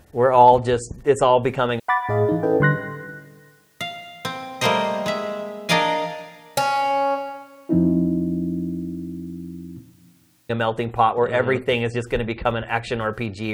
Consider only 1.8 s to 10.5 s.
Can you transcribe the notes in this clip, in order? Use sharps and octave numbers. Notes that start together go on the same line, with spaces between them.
F#5 B5 D6 A6
A2 G#4 D#5 F5
E3 D#4
C#4 E4 A4 B4 D#5 G5
D3 G3 C6 F#6 A#6
F5
C4
G3 A3 A#3 A#4 C5 D#5
G#3 E5
D4 A#4 D5 D#5 F5 G#5
C#4
F2 F3 C4 D#4 E4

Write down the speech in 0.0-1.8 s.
We're all just, it's all becoming